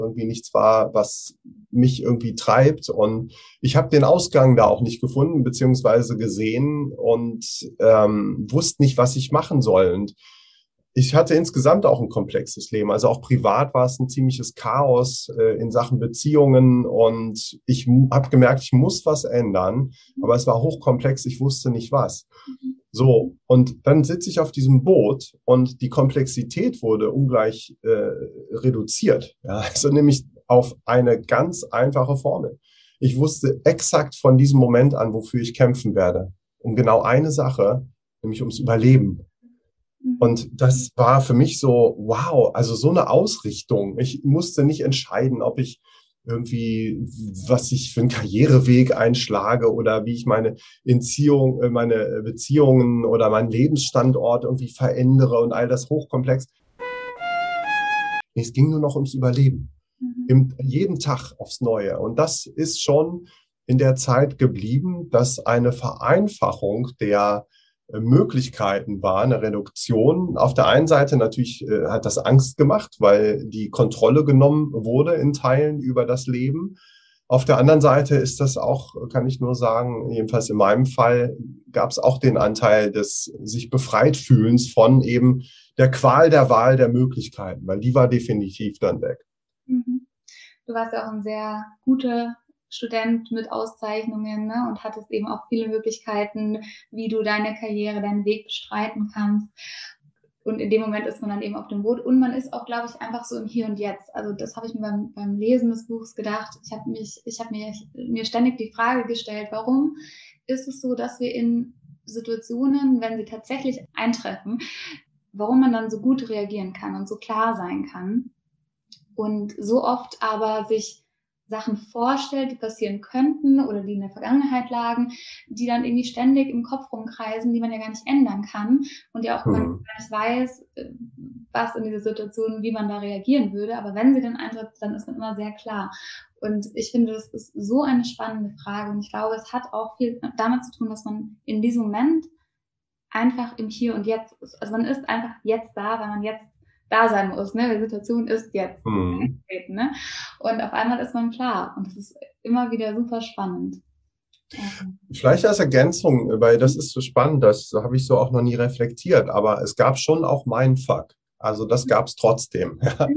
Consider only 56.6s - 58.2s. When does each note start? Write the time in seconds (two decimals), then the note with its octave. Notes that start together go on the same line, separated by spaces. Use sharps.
56.81 B4
57.20 F5
57.67 G#5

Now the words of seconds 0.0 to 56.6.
irgendwie nichts war, was mich irgendwie treibt. Und ich habe den Ausgang da auch nicht gefunden, beziehungsweise gesehen und ähm, wusste nicht, was ich machen soll. Und ich hatte insgesamt auch ein komplexes Leben. Also auch privat war es ein ziemliches Chaos äh, in Sachen Beziehungen und ich habe gemerkt, ich muss was ändern, aber es war hochkomplex, ich wusste nicht was. So, und dann sitze ich auf diesem Boot und die Komplexität wurde ungleich äh, reduziert. Ja, also nämlich auf eine ganz einfache Formel. Ich wusste exakt von diesem Moment an, wofür ich kämpfen werde. Um genau eine Sache, nämlich ums Überleben. Und das war für mich so, wow, also so eine Ausrichtung. Ich musste nicht entscheiden, ob ich irgendwie, was ich für einen Karriereweg einschlage oder wie ich meine Entziehung, äh, meine Beziehungen oder meinen Lebensstandort irgendwie verändere und all das hochkomplex.